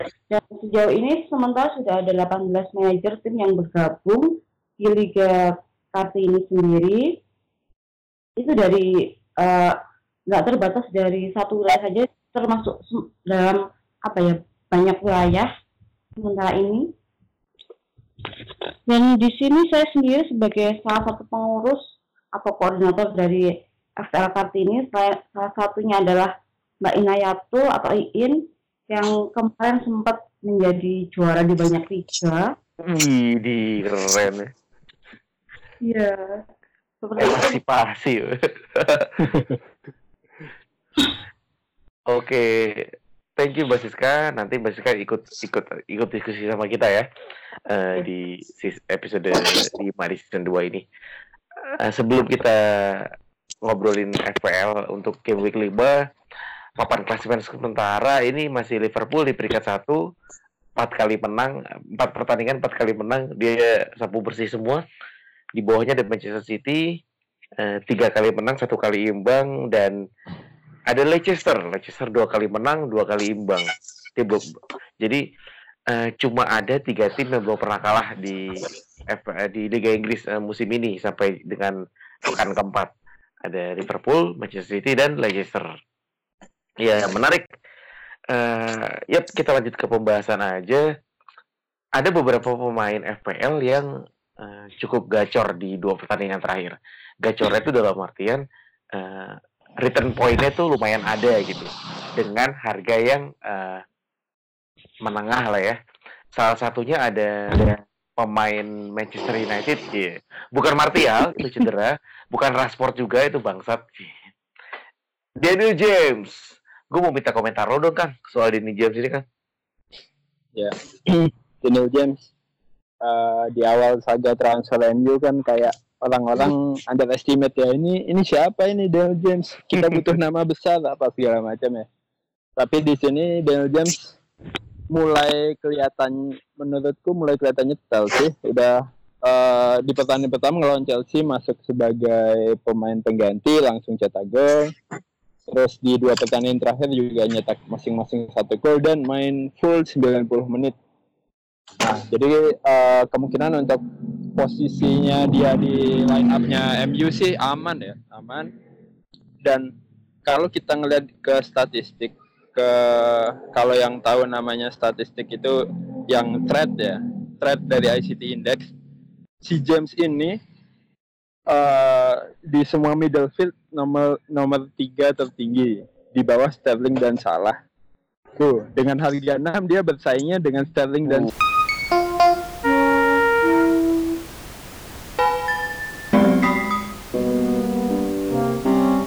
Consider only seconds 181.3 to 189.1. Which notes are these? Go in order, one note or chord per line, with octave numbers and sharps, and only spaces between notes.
D#6
C#7
F4
F4
C#4 A#4
E4
B4 G#5 B5
A6
F#3 G#3 B3 C4 G4 D5
G#3 B5 D#6 B6 C7
D#6
B2 G3 A#3 B3
G2
C3 A#3
C3 G3 C#4